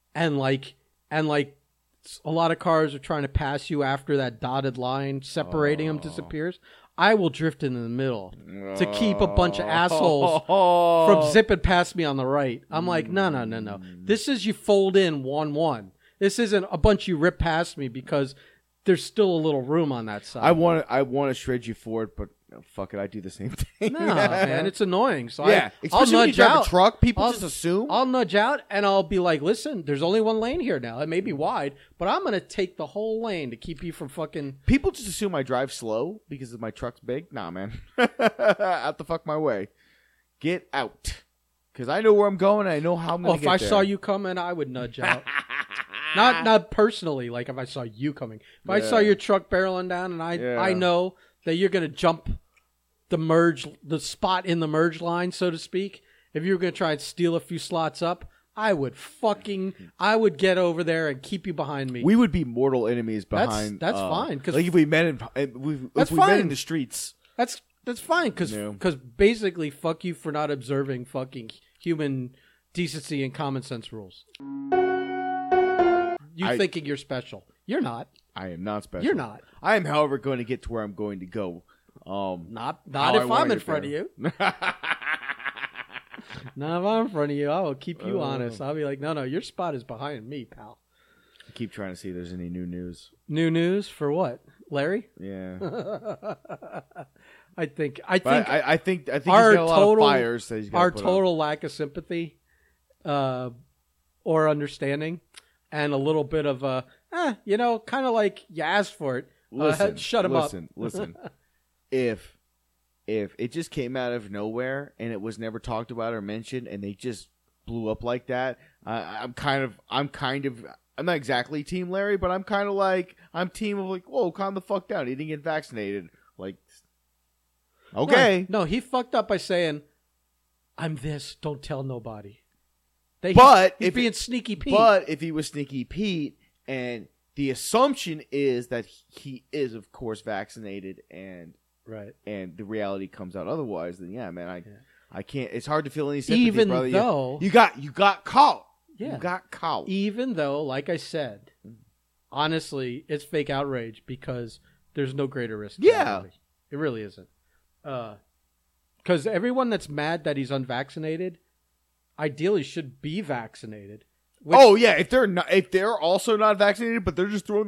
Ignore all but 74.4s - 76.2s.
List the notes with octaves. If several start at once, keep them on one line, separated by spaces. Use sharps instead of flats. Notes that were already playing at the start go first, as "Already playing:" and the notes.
Already playing: C#3
F#4
F#4
F4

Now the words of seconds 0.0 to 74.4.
and like and like s- a lot of cars are trying to pass you after that dotted line separating them disappears. I will drift in the middle to keep a bunch of assholes from zipping past me on the right. I'm like no no no no. This is you fold in one one. This isn't a bunch you rip past me because there's still a little room on that side I want I want to shred you for it, but oh, fuck it, I do the same thing. no man it's annoying so yeah, I, i'll especially when you nudge drive out a truck. People I'll- just assume. I'll nudge out and I'll be like, listen, there's only one lane here now. It may be mm. wide, but I'm going to take the whole lane to keep you from fucking. People just assume I drive slow because of my truck's big. Nah, man, out the fuck my way. Get out, because I know where I'm going. and I know how I'm gonna if get I there. saw you coming, I would nudge out. Not not personally, like if I saw you coming. If I saw Yeah. your truck barreling down and I Yeah. I know that you're going to jump the merge, the spot in the merge line, so to speak. If you were going to try and steal a few slots up, I would fucking, I would get over there and keep you behind me. we would be mortal enemies That's- behind. that's uh, fine, 'cause- like if we met in, if we, if That's we met fine. in the streets. That's that's fine because No. basically fuck you for not observing fucking human decency and common sense rules.